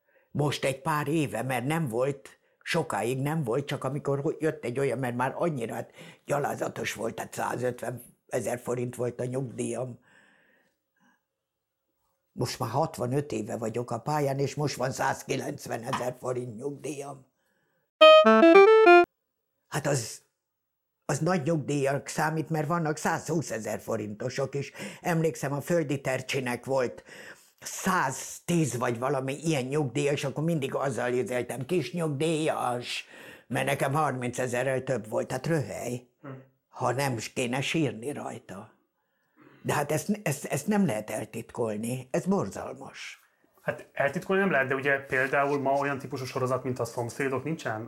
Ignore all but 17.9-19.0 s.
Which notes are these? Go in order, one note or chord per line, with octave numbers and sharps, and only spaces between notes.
D#5
A3
E4
G4
A4
F4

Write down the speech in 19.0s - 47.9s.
Hát az, az nagy nyugdíjak számít, mert vannak 120 ezer forintosok is. Emlékszem, a földi tercsinek volt 110 vagy valami ilyen nyugdíjas, akkor mindig azzal érzeltem, kis nyugdíjas, mert nekem 30 ezerrel több volt, tehát röhely, ha nem kéne sírni rajta. De hát ezt, ezt, ezt nem lehet eltitkolni, ez borzalmas. Hát eltitkolni nem lehet, de ugye például ma olyan típusú sorozat, mint a szomszédok nincsen